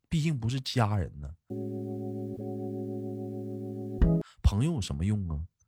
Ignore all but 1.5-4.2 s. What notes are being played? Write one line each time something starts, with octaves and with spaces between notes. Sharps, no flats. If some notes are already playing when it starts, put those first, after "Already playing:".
Already playing: A2 G#3 C#4 F#4
A2 G#3 C#4 F#4
E3 G#3 C#4 E4 G#4 D#5